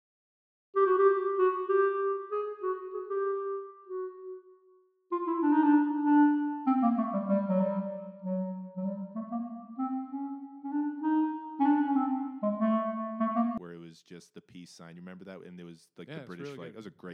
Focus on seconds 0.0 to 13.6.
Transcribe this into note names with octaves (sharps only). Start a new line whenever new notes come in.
G4
F#4
G4
F#4
G4
G#4
F#4
G#4
G4
F#4
F4
E4
D4
D#4
D4
D4
C4
A#3
A3
G3
G3
F#3
G3
F#3
F#3
G3
A3
A#3
C4
C#4
C#4
D4
D#4
C#4
D4
C#4
C4
G#3
A3
A3
A#3